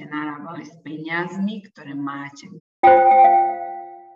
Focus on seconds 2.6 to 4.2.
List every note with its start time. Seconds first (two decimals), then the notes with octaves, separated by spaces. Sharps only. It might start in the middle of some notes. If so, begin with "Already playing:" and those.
2.83 F4 G5
2.87 C5
2.97 G5
3.11 G5
3.24 F5